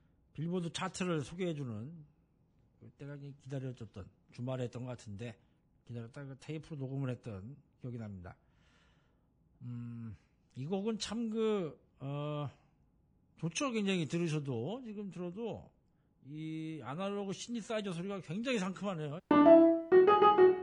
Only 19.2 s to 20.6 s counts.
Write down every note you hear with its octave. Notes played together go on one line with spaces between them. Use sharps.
D4
E4
F#4
G#4
G#4
F#4